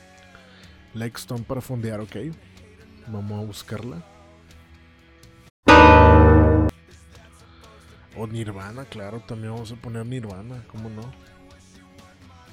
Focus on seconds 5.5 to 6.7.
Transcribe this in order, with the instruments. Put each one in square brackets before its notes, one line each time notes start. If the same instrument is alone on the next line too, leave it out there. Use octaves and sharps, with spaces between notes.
[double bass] D#2 G#2 [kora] D4 D#4 B4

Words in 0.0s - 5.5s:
Like Stone para fondear, ok. Vamos a buscarla.